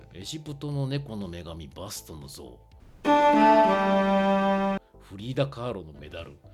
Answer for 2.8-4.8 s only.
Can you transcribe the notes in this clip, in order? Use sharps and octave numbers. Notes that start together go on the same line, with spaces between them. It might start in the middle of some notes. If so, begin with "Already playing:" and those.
D4
A3
G3